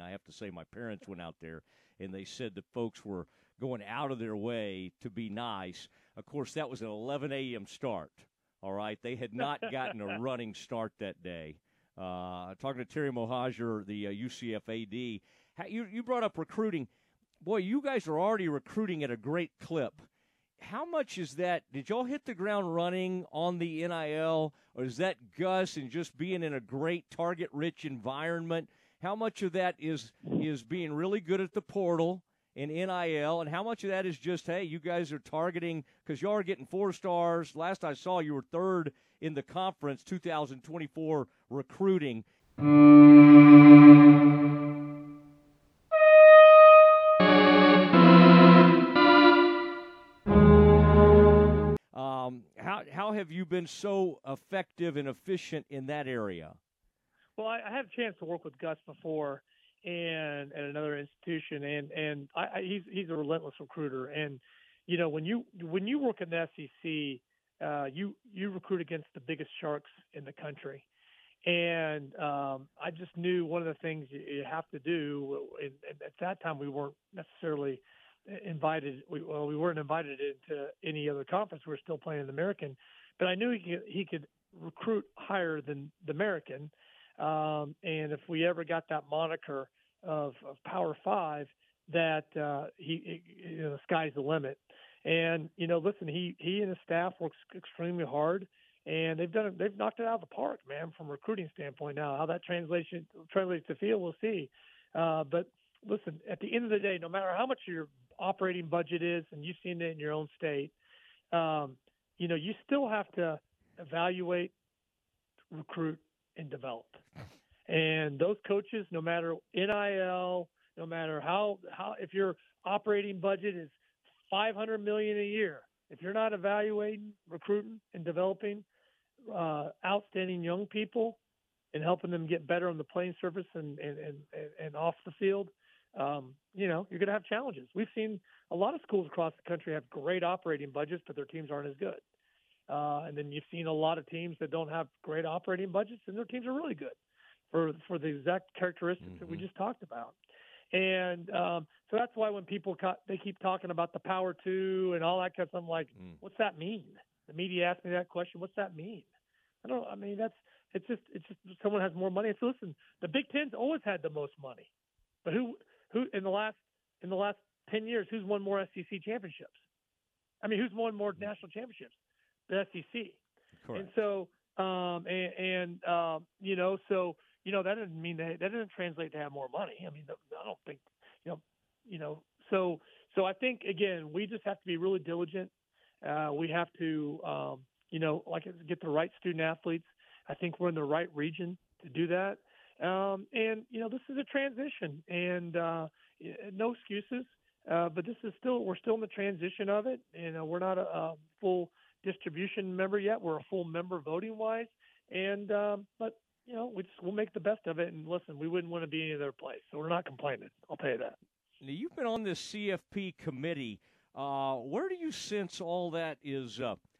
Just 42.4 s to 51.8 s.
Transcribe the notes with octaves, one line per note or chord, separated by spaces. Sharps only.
D3 D4
D#5
F#3 D4 G#4 C#5
F3 B3 C4 E4
D4 F4 B5
D#2 G#3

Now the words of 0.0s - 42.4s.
I have to say, my parents went out there and they said the folks were going out of their way to be nice. Of course, that was an 11 a.m. start. All right, they had not gotten a running start that day. Uh, talking to Terry Mohajir, the uh, UCF AD, you you brought up recruiting. Boy, you guys are already recruiting at a great clip how much is that? Did y'all hit the ground running on the NIL, or is that Gus and just being in a great target-rich environment? How much of that is is being really good at the portal in NIL, and how much of that is just hey, you guys are targeting because y'all are getting four stars. Last I saw, you were third in the conference 2024 recruiting.